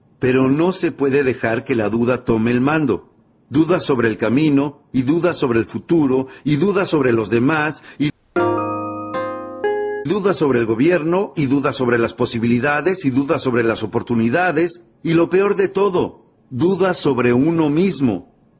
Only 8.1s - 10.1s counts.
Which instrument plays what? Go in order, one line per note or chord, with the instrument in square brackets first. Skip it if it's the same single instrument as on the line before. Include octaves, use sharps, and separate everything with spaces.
[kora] G#2 A#3 [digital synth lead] F4
[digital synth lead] D#6
[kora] C4 F4
[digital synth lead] G#4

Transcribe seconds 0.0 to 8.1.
pero no se puede dejar que la duda tome el mando dudas sobre el camino, y dudas sobre el futuro, y dudas sobre los demás, y